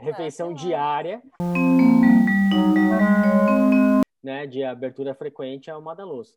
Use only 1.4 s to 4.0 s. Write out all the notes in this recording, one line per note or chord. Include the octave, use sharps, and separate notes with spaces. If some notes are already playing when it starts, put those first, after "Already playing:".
Already playing: F3
C4
A#3
G3
G3
F#3 D#4
F#3 G3
A3
G3 G#3
C#5
C4
C4